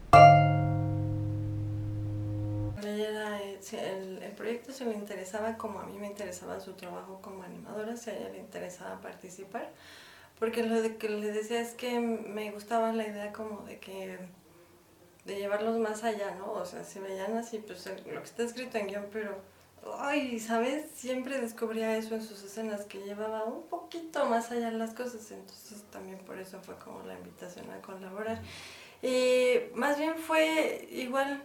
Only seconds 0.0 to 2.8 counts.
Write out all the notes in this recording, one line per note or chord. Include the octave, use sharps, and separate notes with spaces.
G#2 D3 D#5 F5